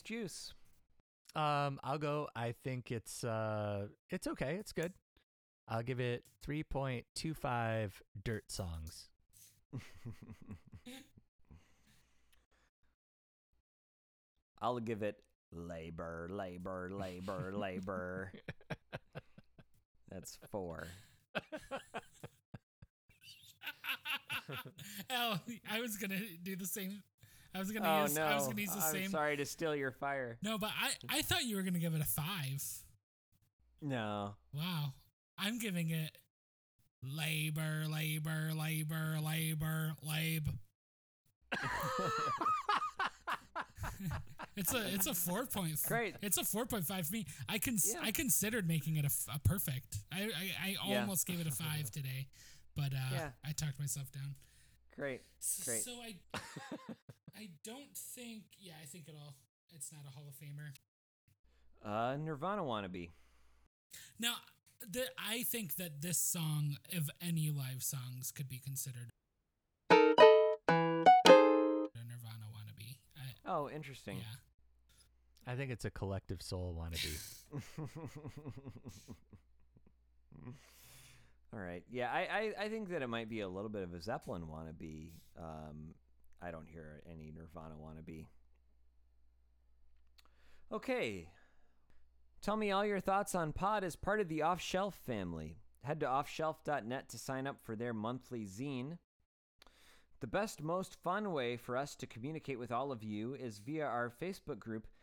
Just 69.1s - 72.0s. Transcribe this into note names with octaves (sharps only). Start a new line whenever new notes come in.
D#4 A4 A#4
A4 D#5 B5
E3
F#5
B3 D#4 G#4 A4 C5